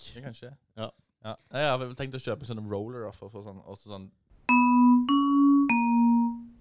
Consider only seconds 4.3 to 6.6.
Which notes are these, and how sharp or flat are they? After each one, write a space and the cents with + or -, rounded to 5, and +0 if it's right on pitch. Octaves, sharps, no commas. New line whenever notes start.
B3 -5
C#4 +25
A#3 +15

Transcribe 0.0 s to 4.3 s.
Det kanskje Ja. ja. Jeg har vel tenkt å kjøpe sånne roller for, for sånn, også sånn